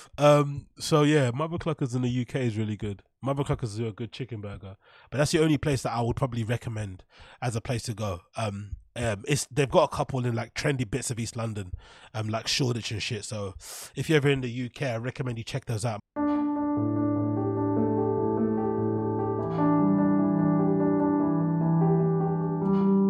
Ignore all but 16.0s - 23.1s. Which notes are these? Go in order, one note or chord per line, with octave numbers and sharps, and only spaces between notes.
D4
D4
D4
A2
D4
A2
G4
D4
A3
G4
A2
A3
G4
A2
G4
G4
E3
D4
G3
D4
E3
D4
G4
D4
D4
E3
E3
E3
G4
E3
G4
G4
G3
G3